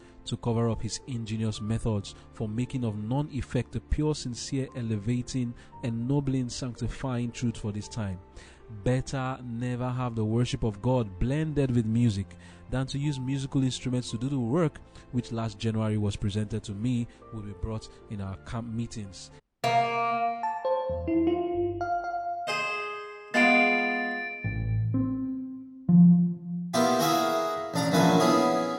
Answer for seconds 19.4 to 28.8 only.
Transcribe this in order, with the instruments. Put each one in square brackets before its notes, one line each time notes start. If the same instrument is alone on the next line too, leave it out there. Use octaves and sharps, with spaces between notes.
[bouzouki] A#3
[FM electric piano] A5
C5
E2
E4
F4
G1
F5
F5
[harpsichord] G#4 C5 D#5
[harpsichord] G#3 B3 F4 [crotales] A6 D7
[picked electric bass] A1
C4
F3
[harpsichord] A#2 B3 E4 F4 G4
E4 F#4 G#4 A#4 E5 F5
A1 D4 A#5
A#1 F#2 A#2 A3 B4 G#5
B3 C#4 E4 G#4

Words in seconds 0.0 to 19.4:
to cover up his ingenious methods for making of non effect the pure, sincere, elevating, ennobling, sanctifying truth for this time. Better never have the worship of God blended with music than to use musical instruments to do the work which last January was presented to me will be brought in our camp meetings.